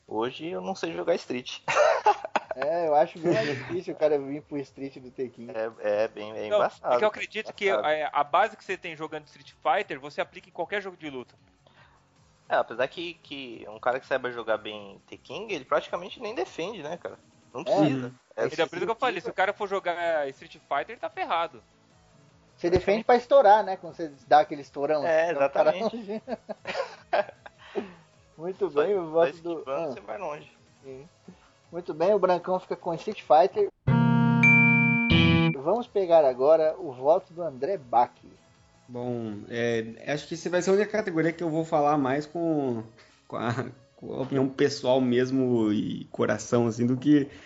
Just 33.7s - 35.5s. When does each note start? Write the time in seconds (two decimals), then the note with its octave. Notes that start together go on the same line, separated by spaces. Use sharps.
33.88 C3 E3 A#3
34.43 D7
35.11 F#2 B2 E3